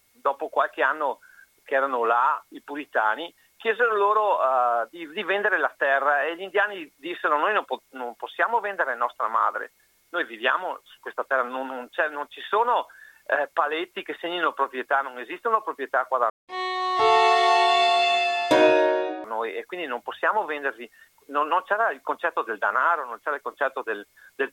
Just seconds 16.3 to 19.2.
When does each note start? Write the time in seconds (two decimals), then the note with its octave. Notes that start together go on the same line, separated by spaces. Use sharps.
16.51 F#4
16.99 A4 F5 A5
18.51 D#4 F#4 A#4 C#5